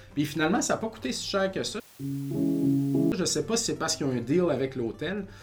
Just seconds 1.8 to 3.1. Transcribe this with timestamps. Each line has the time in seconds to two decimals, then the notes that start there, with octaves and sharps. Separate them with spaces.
1.99 C#3
2.31 E3 G#3 C#4
2.63 C#3
2.94 E3 G#3 C#4